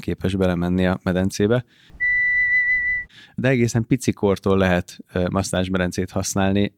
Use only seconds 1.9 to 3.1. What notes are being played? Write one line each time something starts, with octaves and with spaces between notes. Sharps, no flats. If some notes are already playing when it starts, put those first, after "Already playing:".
B6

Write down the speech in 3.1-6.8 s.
De egészen pici kortól lehet masszázsmedencét használni.